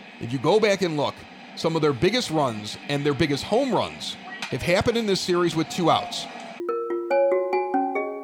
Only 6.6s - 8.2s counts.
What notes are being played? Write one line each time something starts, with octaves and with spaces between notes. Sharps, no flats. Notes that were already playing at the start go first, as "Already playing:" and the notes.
Already playing: F4
A#4
F4
C#5 G#5
F#4
F#4 G#5
C#4
G#4 D#5